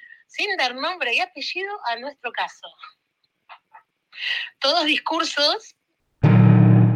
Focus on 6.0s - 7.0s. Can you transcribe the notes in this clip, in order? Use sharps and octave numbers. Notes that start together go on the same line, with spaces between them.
A#2 D3 D#3 F#3